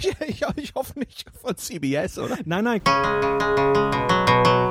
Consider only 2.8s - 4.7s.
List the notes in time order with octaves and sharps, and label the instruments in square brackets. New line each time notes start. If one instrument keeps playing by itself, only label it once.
[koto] C#3 C#4
G#3
C#3
G#3
C#3
G#3
B2
F#3
B2
F#3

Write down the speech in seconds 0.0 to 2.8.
ich, ich, ich, hoffe nicht von CBS, oder? Nein, nein,